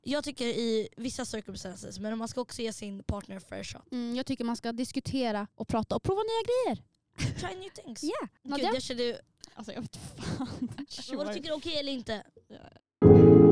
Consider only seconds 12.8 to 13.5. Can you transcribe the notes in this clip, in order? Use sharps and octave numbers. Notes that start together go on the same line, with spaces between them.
A1 A2 E3 G#3 B3 G#4